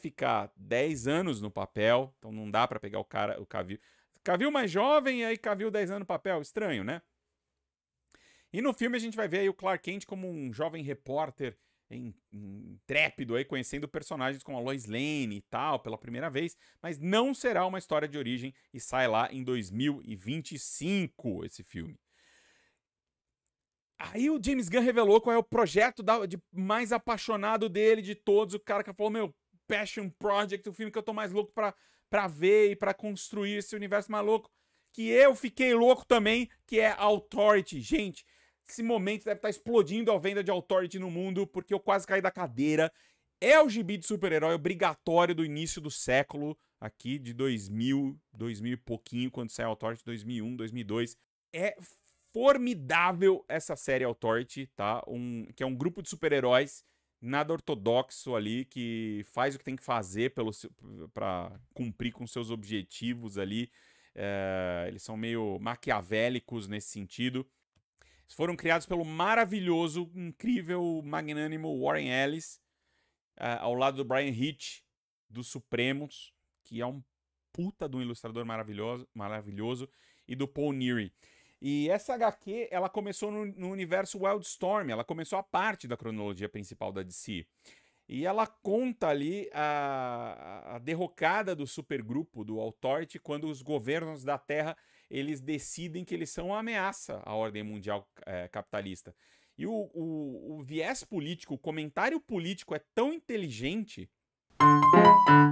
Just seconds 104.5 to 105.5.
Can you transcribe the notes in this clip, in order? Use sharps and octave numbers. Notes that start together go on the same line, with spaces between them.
D3 C6
C6
F3 G#3
B5
D3 B5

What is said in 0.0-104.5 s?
ficar 10 anos no papel, então não dá para pegar o cara, o Cavill. Cavill mais jovem e aí Cavill 10 anos no papel, estranho, né? E no filme a gente vai ver aí o Clark Kent como um jovem repórter intrépido aí, conhecendo personagens como a Lois Lane e tal, pela primeira vez, mas não será uma história de origem e sai lá em 2025 esse filme. Aí o James Gunn revelou qual é o projeto da, de mais apaixonado dele de todos, o cara que falou, meu, Passion Project, o filme que eu tô mais louco pra, pra ver e pra construir esse universo mais louco, que eu fiquei louco também, que é Authority. Gente, esse momento deve estar explodindo a venda de Authority no mundo, porque eu quase caí da cadeira. É o gibi de super-herói obrigatório do início do século, aqui de 2000, 2000 e pouquinho, quando saiu Authority, 2001, 2002. É formidável essa série Authority, tá? Um, que é um grupo de super-heróis nada ortodoxo ali, que faz o que tem que fazer para cumprir com seus objetivos ali. É, eles são meio maquiavélicos nesse sentido foram criados pelo maravilhoso, incrível, magnânimo Warren Ellis, uh, ao lado do Brian Hitch, dos Supremos, que é um puta de um ilustrador maravilhoso, maravilhoso, e do Paul Neary. E essa HQ, ela começou no, no universo Wildstorm, ela começou a parte da cronologia principal da DC. E ela conta ali a, a derrocada do supergrupo, do Authority, quando os governos da Terra eles decidem que eles são uma ameaça à ordem mundial é, capitalista. E o, o, o viés político, o comentário político é tão inteligente,